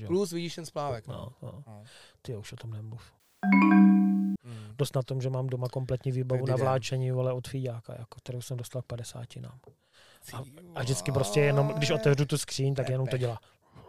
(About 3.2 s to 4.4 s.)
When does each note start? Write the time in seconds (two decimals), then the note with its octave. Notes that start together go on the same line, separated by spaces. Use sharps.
3.43 G3
3.52 C#4
3.62 D#4
3.71 G3